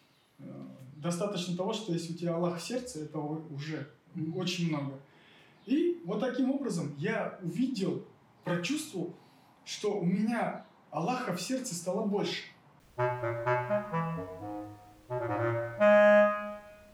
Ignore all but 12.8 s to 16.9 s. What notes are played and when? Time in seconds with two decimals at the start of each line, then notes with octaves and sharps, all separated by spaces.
12.99 B2
13.22 A#2
13.46 B2
13.69 G#3
13.93 E3
14.17 F#2
14.40 G#2
15.10 B2
15.20 A#2
15.29 G#2
15.38 A#2
15.80 G#3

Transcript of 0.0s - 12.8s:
э, достаточно того, что если у тебя Аллах в сердце, это уже очень много. И вот таким образом я увидел, прочувствовал, что у меня Аллаха в сердце стало больше.